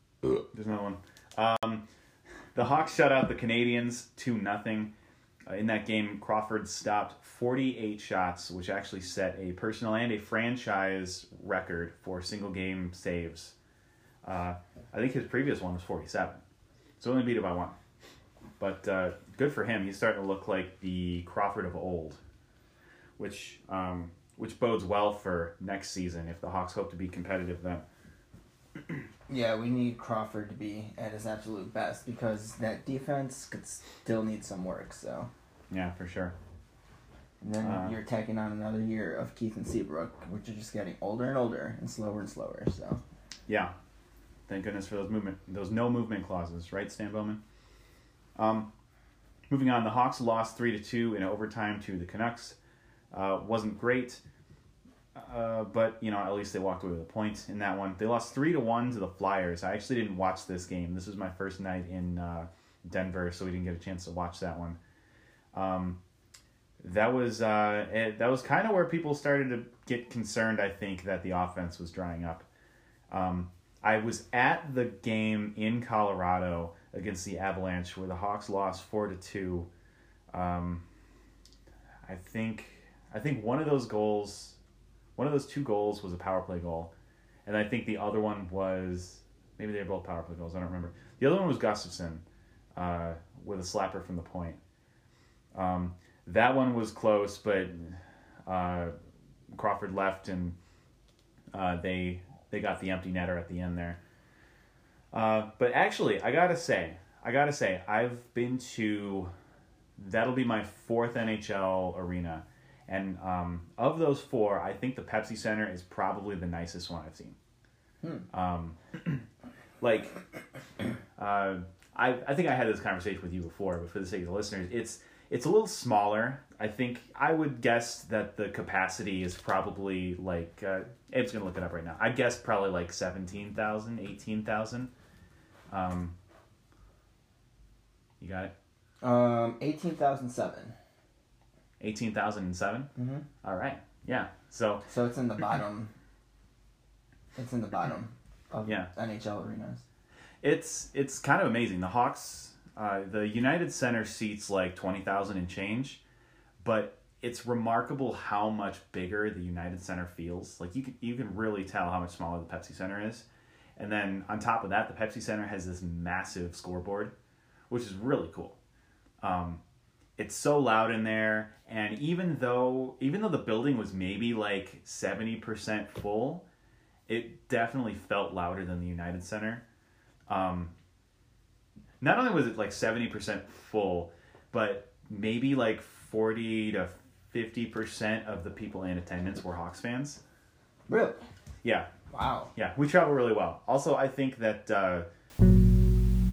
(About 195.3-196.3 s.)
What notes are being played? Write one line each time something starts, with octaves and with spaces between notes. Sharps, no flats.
G#1 A#2 F#3